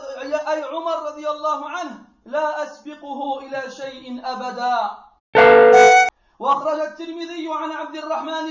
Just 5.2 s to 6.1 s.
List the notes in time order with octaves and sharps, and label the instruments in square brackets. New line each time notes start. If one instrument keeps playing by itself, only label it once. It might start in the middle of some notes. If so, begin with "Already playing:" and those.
[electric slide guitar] A4 B4 F5
[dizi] F#5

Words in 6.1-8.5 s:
وأخرج الترمذي عن عبد الرحمن